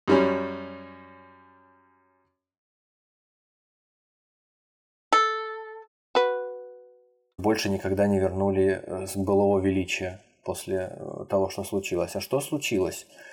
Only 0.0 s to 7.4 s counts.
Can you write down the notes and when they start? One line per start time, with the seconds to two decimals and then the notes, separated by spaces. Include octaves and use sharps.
0.08 F#2 G3 C#4
5.13 A4
6.15 F#4 B4